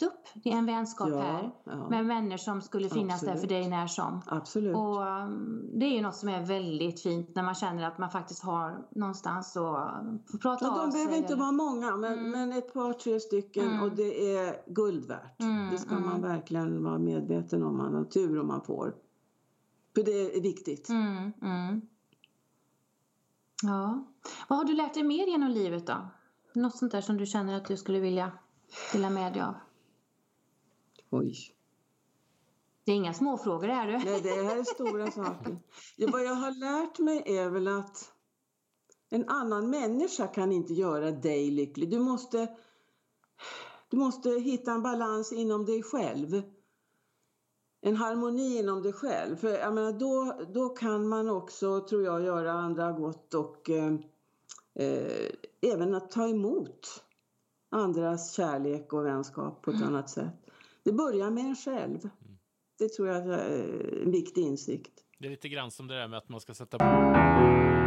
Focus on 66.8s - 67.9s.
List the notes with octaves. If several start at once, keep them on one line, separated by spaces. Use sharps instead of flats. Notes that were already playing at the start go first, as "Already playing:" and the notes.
Already playing: C#2 G3 F#5
C#3
E2
B2